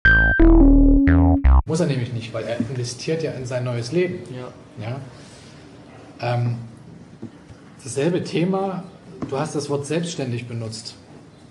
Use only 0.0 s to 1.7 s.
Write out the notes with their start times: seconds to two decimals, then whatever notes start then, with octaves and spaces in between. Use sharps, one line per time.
0.05 A1 G6
0.40 D#1 E4
0.61 C#4
1.07 E2
1.44 C2